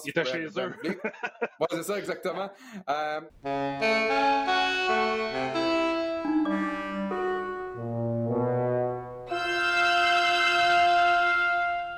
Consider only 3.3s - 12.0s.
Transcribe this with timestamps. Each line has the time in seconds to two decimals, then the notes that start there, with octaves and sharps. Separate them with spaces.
3.45 C#3
3.81 A3
4.10 C#4
4.48 F#4
4.89 A3
5.32 C3
5.55 E4
6.25 D4 D#4
6.45 G3 D5 D6
7.11 F#4 A4
7.75 A#2
8.29 B2
9.32 F4 F5 E6 G6